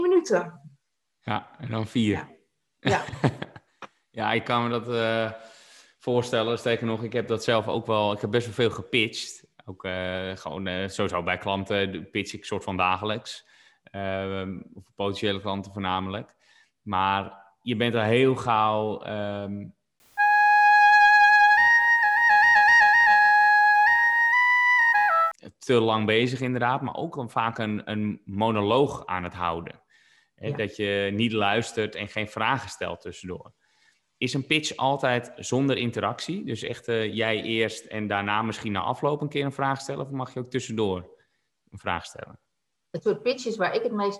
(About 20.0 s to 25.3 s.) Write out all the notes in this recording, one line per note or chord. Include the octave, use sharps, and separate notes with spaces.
G#5
A#5
G#5
A#5
G#5
A#5
G#5
A#5
G#5
A#5
G#5
A#5
B5
A#5
G#5
E5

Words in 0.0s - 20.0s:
minuten. Ja, en dan vier. Ja, ja. ja ik kan me dat uh, voorstellen. Sterker nog, ik heb dat zelf ook wel. Ik heb best wel veel gepitcht. Ook uh, gewoon uh, sowieso bij klanten pitch ik soort van dagelijks. of potentiële klanten voornamelijk. Maar je bent er heel gauw um,